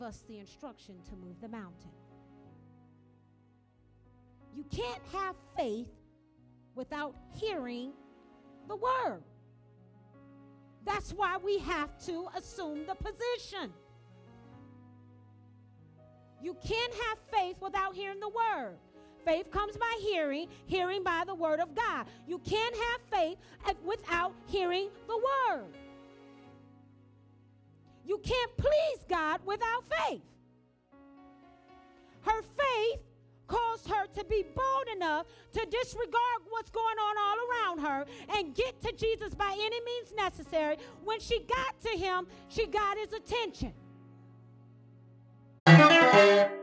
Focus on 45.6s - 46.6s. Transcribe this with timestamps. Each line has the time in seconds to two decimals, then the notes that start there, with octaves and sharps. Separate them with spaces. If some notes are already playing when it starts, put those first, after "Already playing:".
45.67 D#3
45.78 D4
45.90 E4
46.01 B3
46.13 G3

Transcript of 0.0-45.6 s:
us the instruction to move the mountain. You can't have faith without hearing the word. That's why we have to assume the position. You can't have faith without hearing the word. Faith comes by hearing, hearing by the word of God. You can't have faith without hearing the word. You can't please God without faith. Her faith caused her to be bold enough to disregard what's going on all around her and get to Jesus by any means necessary. When she got to him, she got his attention.